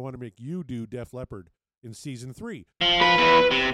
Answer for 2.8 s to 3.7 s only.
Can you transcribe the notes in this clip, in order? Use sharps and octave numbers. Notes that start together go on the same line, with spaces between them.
F3
B4
E2 E4
C3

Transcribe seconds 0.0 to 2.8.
want to make you do Def Leppard in season three